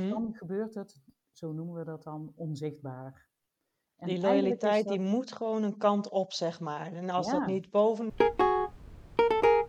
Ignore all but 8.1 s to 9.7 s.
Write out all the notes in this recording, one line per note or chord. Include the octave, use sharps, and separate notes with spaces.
G#4 A#4
F#4 G#4
A#4
A4
G#4 A#4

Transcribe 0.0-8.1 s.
Mhm. dan gebeurt het, zo noemen we dat dan, onzichtbaar. En Die loyaliteit die moet gewoon een kant op, zeg maar. En als dat niet boven